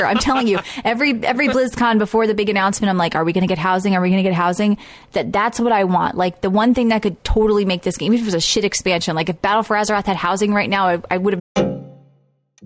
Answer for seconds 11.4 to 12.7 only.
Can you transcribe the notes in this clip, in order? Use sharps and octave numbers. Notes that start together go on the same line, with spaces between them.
A#2 C#3 E3 F3 G3 C4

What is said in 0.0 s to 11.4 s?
I'm telling you, every every BlizzCon before the big announcement, I'm like, are we going to get housing? Are we going to get housing? That that's what I want. Like the one thing that could totally make this game, even if it was a shit expansion, like if Battle for Azeroth had housing right now, I, I would have